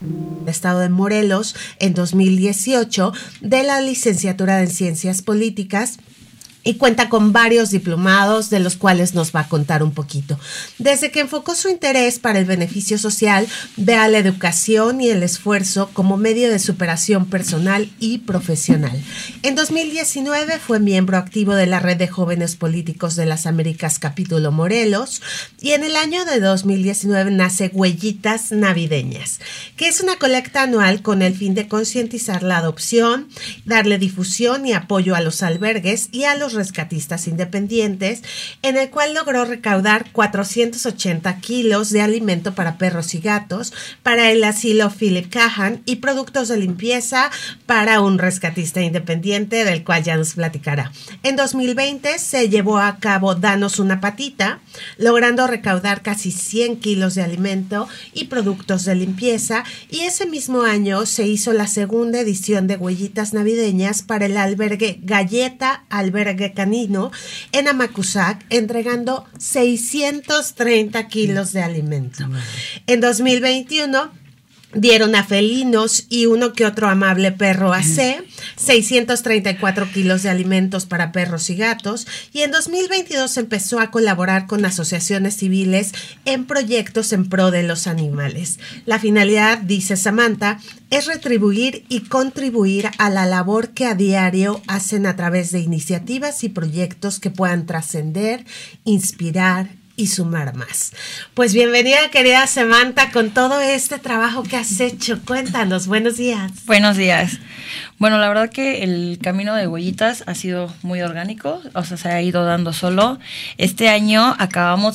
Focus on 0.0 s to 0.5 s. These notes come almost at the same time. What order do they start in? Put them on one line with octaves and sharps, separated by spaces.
F#3 D#3 E3 F4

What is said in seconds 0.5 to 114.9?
Estado de Morelos en 2018 de la licenciatura en Ciencias Políticas y cuenta con varios diplomados de los cuales nos va a contar un poquito. Desde que enfocó su interés para el beneficio social, ve a la educación y el esfuerzo como medio de superación personal y profesional. En 2019 fue miembro activo de la Red de Jóvenes Políticos de las Américas Capítulo Morelos y en el año de 2019 nace Huellitas Navideñas, que es una colecta anual con el fin de concientizar la adopción, darle difusión y apoyo a los albergues y a los 200 rescatistas independientes, en el cual logró recaudar 480 kilos de alimento para perros y gatos, para el asilo Philip Cahan y productos de limpieza para un rescatista independiente, del cual ya nos platicará. En 2020 se llevó a cabo Danos una patita, logrando recaudar casi 100 kilos de alimento y productos de limpieza, y ese mismo año se hizo la segunda edición de Huellitas Navideñas para el albergue Galleta Albergue Canino en Amacuzac, entregando 630 kilos de alimento. En 2021 dieron a felinos y uno que otro amable perro AC, 634 kilos de alimentos para perros y gatos, y en 2022 empezó a colaborar con asociaciones civiles en proyectos en pro de los animales. La finalidad, dice Samantha, es retribuir y contribuir a la labor que a diario hacen a través de iniciativas y proyectos que puedan trascender, inspirar y sumar más. Pues bienvenida querida Samantha con todo este trabajo que has hecho. Cuéntanos, buenos días. Buenos días. Bueno, la verdad que el camino de huellitas ha sido muy orgánico, o sea, se ha ido dando solo. Este año acabamos